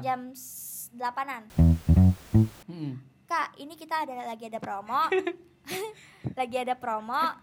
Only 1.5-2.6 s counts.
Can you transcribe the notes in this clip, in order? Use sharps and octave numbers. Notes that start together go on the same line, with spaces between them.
E2
E2
F#2
A2